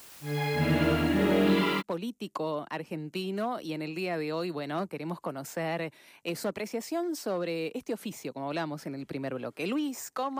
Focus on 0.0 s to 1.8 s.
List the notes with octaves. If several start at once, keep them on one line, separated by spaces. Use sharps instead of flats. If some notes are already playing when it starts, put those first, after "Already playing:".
D3 G#5 G#6 C7
E2 D#3 A#3 D4 E4 F6
F#3 G3 D4 E4 G#4 A#4
B5 C6 D6 E6 F6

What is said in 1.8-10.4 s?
político argentino y en el día de hoy, bueno, queremos conocer eh, su apreciación sobre este oficio, como hablamos en el primer bloque. Luis, ¿cómo